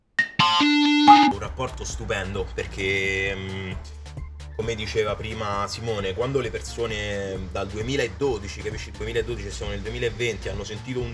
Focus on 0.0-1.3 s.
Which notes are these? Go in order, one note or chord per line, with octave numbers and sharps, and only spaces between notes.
A#6
A5 C6
D4
D4 D#4 G#5 D#6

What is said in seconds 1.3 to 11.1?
un rapporto stupendo perché... Mh, come diceva prima Simone, quando le persone dal 2012, capisci, il 2012 siamo nel 2020, hanno sentito un